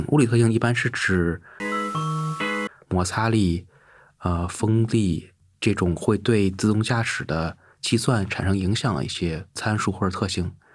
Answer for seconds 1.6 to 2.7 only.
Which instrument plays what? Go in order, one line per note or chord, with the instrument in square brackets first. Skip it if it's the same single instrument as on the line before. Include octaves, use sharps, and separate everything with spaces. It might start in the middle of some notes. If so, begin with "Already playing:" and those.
Already playing: [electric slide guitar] G#3 D#4 G#4 B4
[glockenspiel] E6
[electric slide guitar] D#3 [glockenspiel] C#6
[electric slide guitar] G#3 D#4 G#4 B4